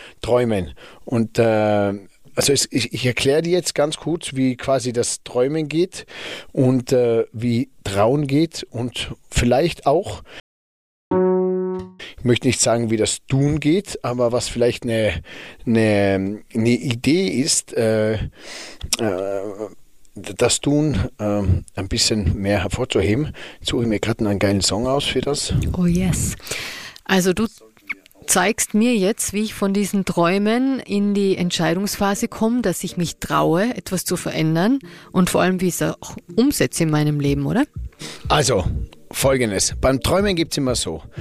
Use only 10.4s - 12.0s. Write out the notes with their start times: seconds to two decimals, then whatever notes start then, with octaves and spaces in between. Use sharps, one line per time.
11.11 F#3